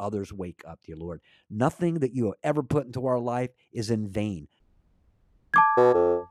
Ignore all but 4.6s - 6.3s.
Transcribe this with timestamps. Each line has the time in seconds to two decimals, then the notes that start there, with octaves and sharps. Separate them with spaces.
5.54 A5 D6 G#6
5.77 B2
5.94 F2